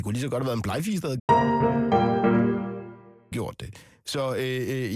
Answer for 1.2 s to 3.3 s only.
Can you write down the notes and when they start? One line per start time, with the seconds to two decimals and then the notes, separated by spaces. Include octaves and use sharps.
1.29 C3 A#3 A#5
1.60 C3 A#3
1.92 A#2 G3 A#3 G5
2.23 A#2 G3 A#3